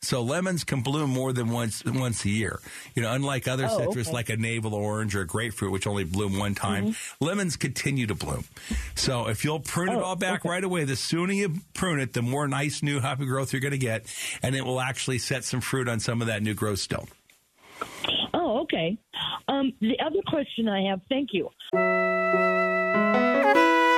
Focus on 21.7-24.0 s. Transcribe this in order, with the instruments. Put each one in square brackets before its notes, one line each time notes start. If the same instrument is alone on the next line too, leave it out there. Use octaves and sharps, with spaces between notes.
[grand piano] F#3 [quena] E5
[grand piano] F#3
G#3
B3
C#4
[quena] G#4
[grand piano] E4 [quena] B4